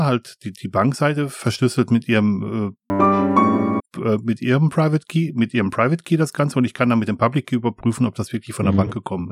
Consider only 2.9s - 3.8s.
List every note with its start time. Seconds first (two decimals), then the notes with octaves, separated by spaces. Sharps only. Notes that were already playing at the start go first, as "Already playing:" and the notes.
Already playing: G2
2.99 G3 D6
3.19 C#4
3.36 A2 C#6
3.54 A2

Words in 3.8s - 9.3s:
äh, äh, mit ihrem Private Key, mit ihrem Private Key das Ganze und ich kann dann mit dem Public Key überprüfen, ob das wirklich von der mhm. Bank gekommen